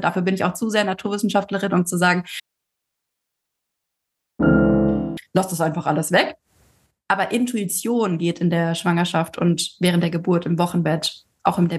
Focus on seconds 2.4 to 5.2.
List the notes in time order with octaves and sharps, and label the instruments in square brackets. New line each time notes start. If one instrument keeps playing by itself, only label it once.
[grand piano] C#2 D3 E3 C4 F6